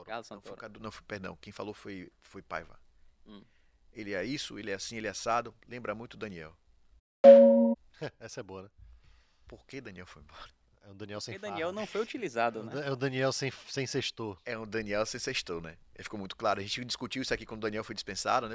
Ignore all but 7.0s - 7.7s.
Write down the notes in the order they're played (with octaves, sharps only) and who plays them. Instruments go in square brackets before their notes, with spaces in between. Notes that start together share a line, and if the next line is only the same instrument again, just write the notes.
[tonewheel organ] A#3 [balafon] C#5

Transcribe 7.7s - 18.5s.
Essa é boa, né? Por que Daniel foi embora? É o Daniel sem Porque Daniel não foi utilizado, né? É o Daniel sem, sem sextor. É o Daniel sem sextou, né? Ficou muito claro. A gente discutiu isso aqui quando o Daniel foi dispensado, né?